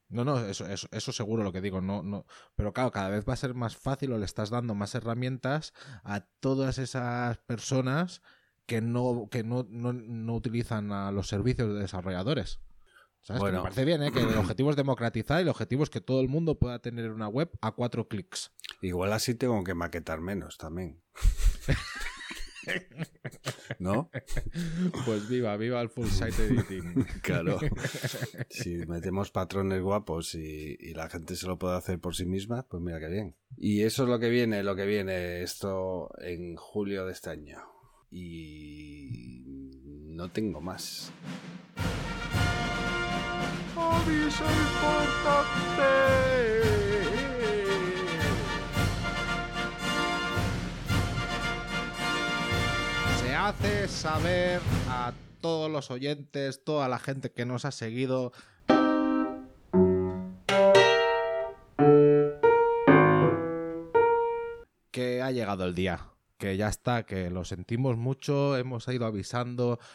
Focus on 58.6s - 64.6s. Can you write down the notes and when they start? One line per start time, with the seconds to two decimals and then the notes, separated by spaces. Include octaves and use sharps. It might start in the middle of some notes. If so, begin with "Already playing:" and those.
58.70 C4 D#4 G4
59.74 F#2
60.49 G3
60.75 G4 A#4 E5
61.79 D3
62.43 A#4
62.88 G#1
63.22 E3
63.95 A#4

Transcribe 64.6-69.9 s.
que ha llegado el día. Que ya está, que lo sentimos mucho, hemos ido avisando,